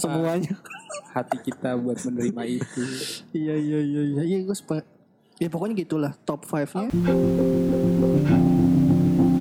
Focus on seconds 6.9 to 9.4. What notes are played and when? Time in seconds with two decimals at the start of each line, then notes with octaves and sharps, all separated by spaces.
6.93 F3
7.07 C4 G4 C5
7.23 F3
7.38 C4 G4 C5
7.53 F3
7.68 C4 G4 C5
7.83 F3
7.98 C4 G4 C5
8.13 D3
8.29 F3 C4
8.43 D3
8.58 F3 C4
8.73 D3
8.88 F3 C4
9.04 D3
9.18 F3 C4